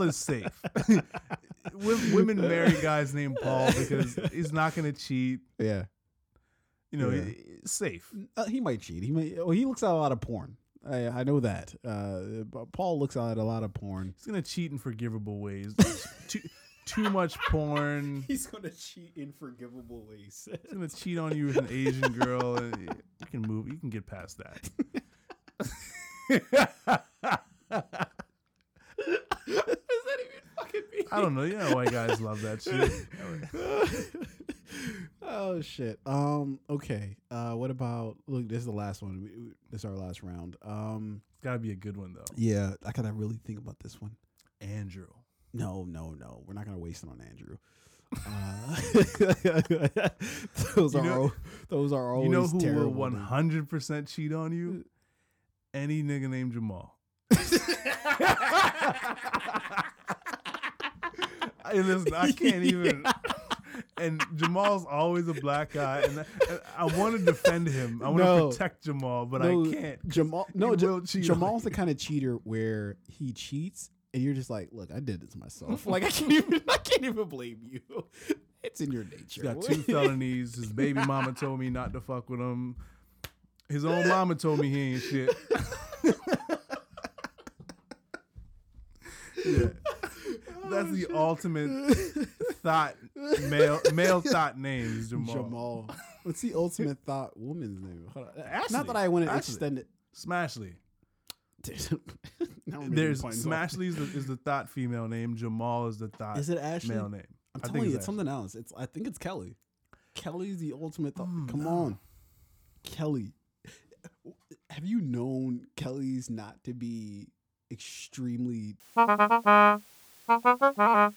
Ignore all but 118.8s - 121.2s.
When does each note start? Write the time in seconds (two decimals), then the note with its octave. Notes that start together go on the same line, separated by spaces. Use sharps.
118.97 A#3
119.08 G#3
119.19 G#3
119.30 A#3
119.46 G#3
120.29 A#3
120.45 B3
120.62 C#4
120.78 G#3
120.87 A#3
120.95 G#3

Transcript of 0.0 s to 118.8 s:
is safe. Women marry guys named Paul because he's not going to cheat. yeah. You know, Yeah. safe. Uh, he might cheat. He might. Well, he looks at a lot of porn. I, I know that. Uh, but Paul looks at a lot of porn. He's going to cheat in forgivable ways. too much porn. He's gonna cheat in forgivable ways. He's to cheat on you with an Asian girl. You can move. You can get past that. Does that even fucking mean? I don't know. You know why guys love that shit. oh shit. Um. Okay. Uh. What about? Look. This is the last one. We, we- this is our last round. Um. It's got to be a good one though. Yeah. I gotta really think about this one. Andrew. No. No. No. We're not gonna waste it on Andrew. Uh, those You are know- those are always You know who will 100% cheat on you? Any nigga named Jamal. I, listen, I can't even. and Jamal's always a black guy, and, and I want to defend him. I want No. to protect Jamal, but No, I can't. Jamal, no, He Ja- will cheat Jamal's the kind of cheater where he cheats, and you're just like, "Look, I did this myself. Like I can't even, I can't even blame you. It's in your nature." He's got two felonies. His baby mama told me not to fuck with him. His own mama told me he ain't shit. yeah. That's the ultimate thought male male thought name is Jamal. Jamal. What's the ultimate thought woman's name? Hold on. Ashley. Not that I want to extend it. Smashly. Now we're making There's points. Smashly is the, is the thought female name. Jamal is the thought Is it Ashley? male name. I'm I telling think you, it's Ashley. something else. It's I think it's Kelly. Kelly's the ultimate thought. Mm, Come on, Kelly. Have you known Kelly's not to be extremely